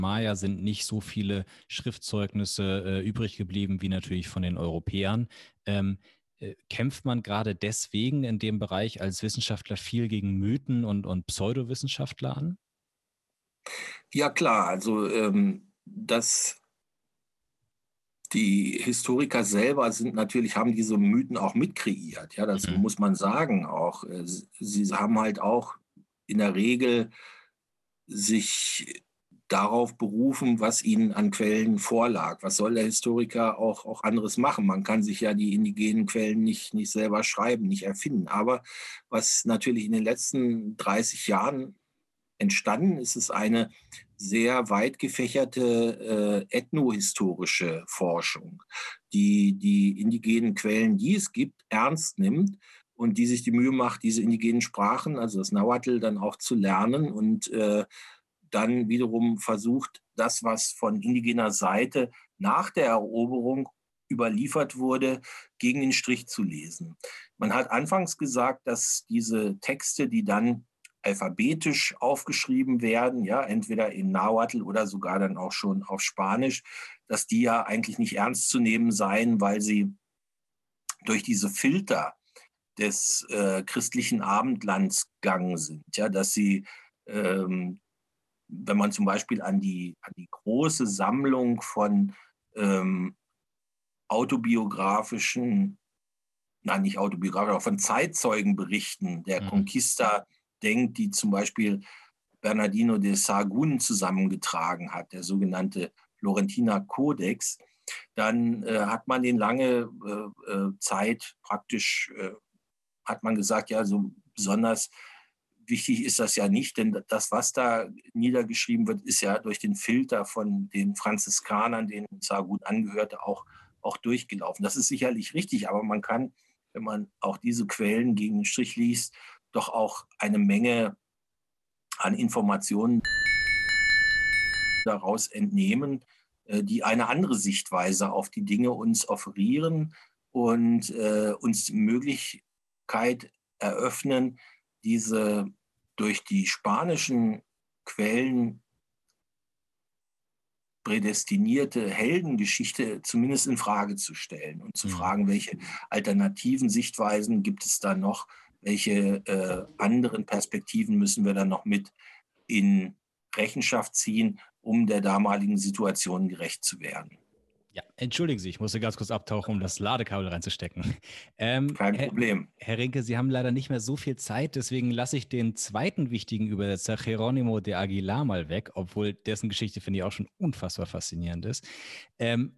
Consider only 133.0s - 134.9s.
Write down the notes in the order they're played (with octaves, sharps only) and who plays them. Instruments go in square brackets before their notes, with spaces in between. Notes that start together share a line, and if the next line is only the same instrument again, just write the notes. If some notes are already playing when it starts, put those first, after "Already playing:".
[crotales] A6
C#7
C#7
A6
A6
A6
C#7
A6